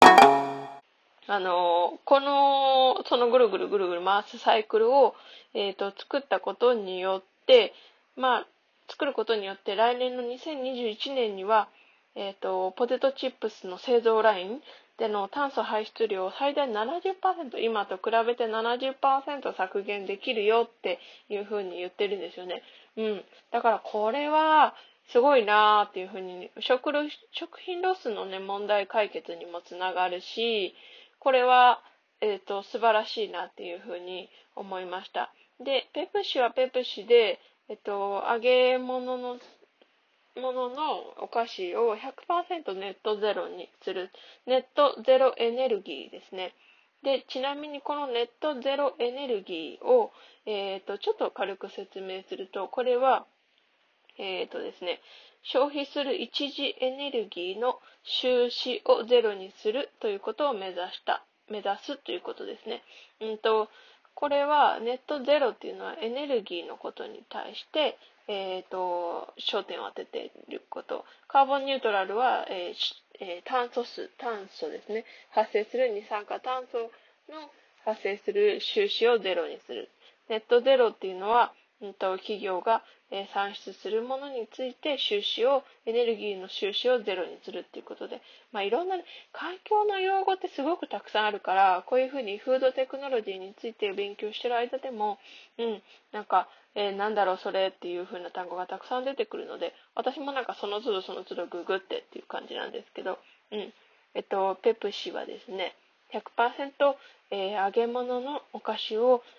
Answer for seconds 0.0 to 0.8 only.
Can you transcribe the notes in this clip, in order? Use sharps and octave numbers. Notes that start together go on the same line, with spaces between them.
F#3 E4 F#4
C#3 G5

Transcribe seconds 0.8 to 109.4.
あの、この、そのぐるぐるぐるぐる回すサイクルを、えっ、ー、と、作ったことによって、まあ、作ることによって来年の2021年には、えっ、ー、と、ポテトチップスの製造ライン での炭素排出量を最大70%、今と比べて70%削減できるよって いうふうに言ってるんですよね。うん。だからこれは、すごいなーっていうふうに、食食品ロスのね、問題解決にもつながるし、これは、えっ、ー、と、素晴らしいなっていうふうに思いました。で、ペプシはペプシで、えっ、ー、と、揚げ物の、もののお菓子を100%ネットゼロにする。ネットゼロエネルギーですね。で、ちなみにこのネットゼロエネルギーを、えっ、ー、と、ちょっと軽く説明すると、これは、えっ、ー、とですね、消費する一次エネルギーの収支をゼロにするということを目指した、目指すということですね。うんと、これはネットゼロっていうのはエネルギーのことに対して、えっ、ー、と、焦点を当てていること。カーボンニュートラルは、えーえー、炭素数、炭素ですね。発生する二酸化炭素の発生する収支をゼロにする。ネットゼロっていうのは、うんと、企業が、え産出するものについて収支を、エネルギーの収支をゼロにするっていうことで、まあいろんな、環境の用語ってすごくたくさんあるから、こういうふうにフードテクノロジーについて勉強してる間でも、うん、なんか、えー、なんだろうそれっていう風な単語がたくさん出てくるので、私もなんかその都度その都度ググってっていう感じなんですけど、うん。えっと、ペプシはですね、100%、えー、揚げ物のお菓子を、